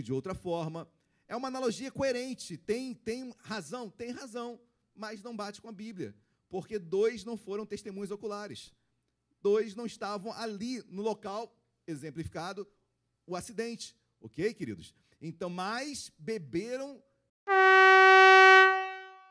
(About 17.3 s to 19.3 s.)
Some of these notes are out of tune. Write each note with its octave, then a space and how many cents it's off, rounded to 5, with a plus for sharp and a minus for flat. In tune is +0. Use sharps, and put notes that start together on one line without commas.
F#4 +45